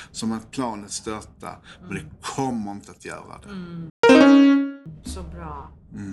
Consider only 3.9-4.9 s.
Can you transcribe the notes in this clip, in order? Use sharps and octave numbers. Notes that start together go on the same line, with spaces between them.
A#4
C4
D#4
C#4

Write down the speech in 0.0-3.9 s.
som att planet störtar. Men det kommer inte att göra det.